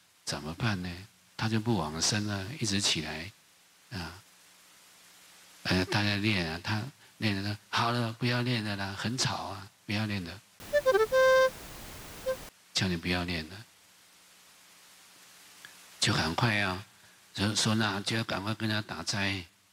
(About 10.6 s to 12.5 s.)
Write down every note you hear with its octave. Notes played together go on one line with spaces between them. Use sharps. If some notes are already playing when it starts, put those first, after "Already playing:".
D5
C5
G4
A4
C5
C5